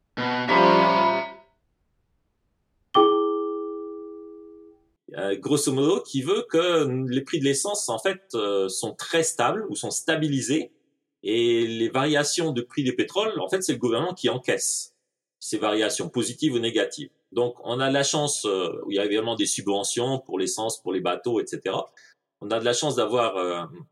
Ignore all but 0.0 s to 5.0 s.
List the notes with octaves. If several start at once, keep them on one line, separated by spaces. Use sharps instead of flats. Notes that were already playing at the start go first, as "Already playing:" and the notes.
B2
F3 G3 C#4 E5 A#5 B5
E4 G#4 G5 D6 G7